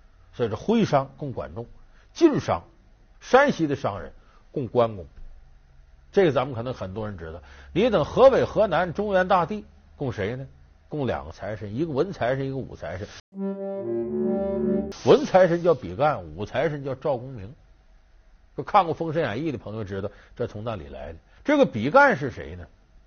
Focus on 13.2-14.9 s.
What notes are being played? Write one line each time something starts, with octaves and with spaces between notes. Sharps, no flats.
G3
G3
A#2
D2
G3
D2
G3